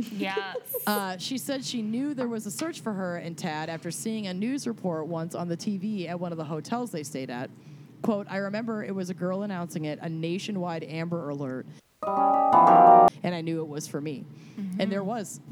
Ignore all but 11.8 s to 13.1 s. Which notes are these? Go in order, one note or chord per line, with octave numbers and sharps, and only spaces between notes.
G3 D#5
C#4
G4
E3 F3 B3
D#3 F3 F#3 G4
D5 A#5